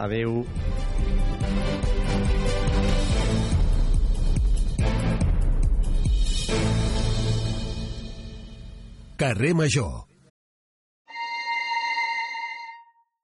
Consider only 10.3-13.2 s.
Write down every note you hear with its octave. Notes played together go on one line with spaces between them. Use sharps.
A#5 C7